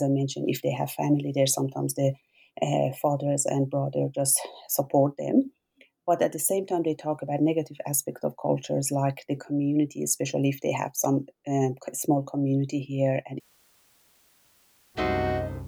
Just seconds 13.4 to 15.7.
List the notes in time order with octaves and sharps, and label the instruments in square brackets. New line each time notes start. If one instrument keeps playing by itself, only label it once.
[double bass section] C2 F#2 C3 [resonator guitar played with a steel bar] A3 D#4 C5 [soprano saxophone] F#4 [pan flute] D#5